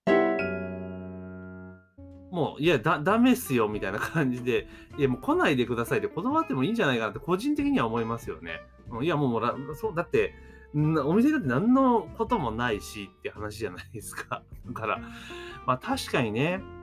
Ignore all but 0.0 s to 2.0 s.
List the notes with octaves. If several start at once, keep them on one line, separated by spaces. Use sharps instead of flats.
G3 B3 E4 A4 C#5 E5 F#5 C6
F#2 F6 D#7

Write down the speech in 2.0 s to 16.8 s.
もう、いや、だ、ダメっすよ、みたいな感じで、いや、もう来ないでくださいって断ってもいいんじゃないかなって個人的には思いますよね。いや、もう、もうそう、だって、お店だって何のこともないしって話じゃないですか。だから、まあ確かにね、